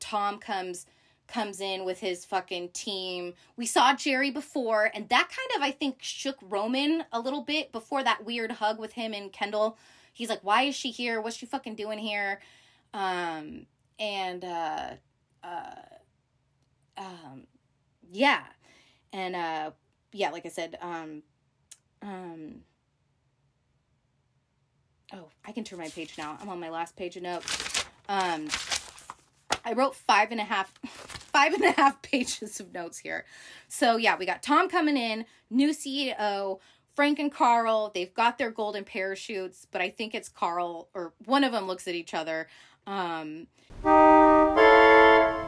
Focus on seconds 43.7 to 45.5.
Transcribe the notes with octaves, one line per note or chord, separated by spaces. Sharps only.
D#4 G4
E4 A4 C#5 F5 C6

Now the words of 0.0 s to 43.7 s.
Tom comes comes in with his fucking team. We saw Gerri before, and that kind of I think shook Roman a little bit before that weird hug with him and Kendall. He's like, "Why is she here? What's she fucking doing here?" Um, and uh, uh, um, yeah. And uh yeah, like I said, um um Oh, I can turn my page now. I'm on my last page of notes. Um I wrote five and a half five and a half pages of notes here. So yeah, we got Tom coming in, new CEO, Frank and Karl, they've got their golden parachutes, but I think it's Karl or one of them looks at each other um